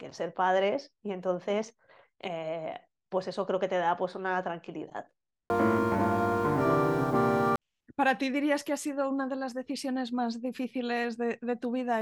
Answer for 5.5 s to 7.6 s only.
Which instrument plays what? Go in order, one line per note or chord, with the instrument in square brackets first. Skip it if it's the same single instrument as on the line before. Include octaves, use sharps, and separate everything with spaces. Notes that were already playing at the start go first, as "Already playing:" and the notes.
Already playing: [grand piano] G2 [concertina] A#3 F4 A#4
[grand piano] A2
A2
G2
[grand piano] A2 [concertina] A#3 F4 A#4
[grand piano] D3
[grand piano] C3 [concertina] G4 A#4 D5 G5
[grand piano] E3
D3
E3
C3
[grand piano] A#2 [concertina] G4 A#4 D5 G5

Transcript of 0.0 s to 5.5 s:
que el ser padres y entonces eh, pues eso creo que te da pues una tranquilidad.